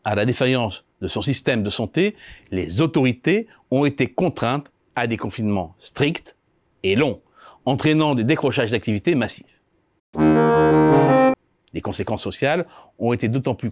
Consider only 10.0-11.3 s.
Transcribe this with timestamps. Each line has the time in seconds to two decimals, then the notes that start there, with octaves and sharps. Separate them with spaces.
10.16 D#2
10.35 A#3
10.52 D#2
10.71 D#3
10.89 C#3
11.07 C4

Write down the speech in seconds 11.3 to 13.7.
Les conséquences sociales ont été d'autant plus